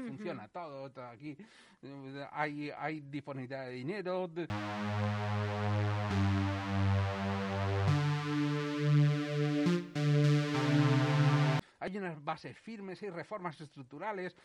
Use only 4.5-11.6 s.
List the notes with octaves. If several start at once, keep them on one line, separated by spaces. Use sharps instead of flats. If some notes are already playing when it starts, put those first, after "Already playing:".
Already playing: G#2
G2
D3
F3
D3
D3
C3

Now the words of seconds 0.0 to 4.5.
funciona todo, Aquí hay, hay disponibilidad de dinero,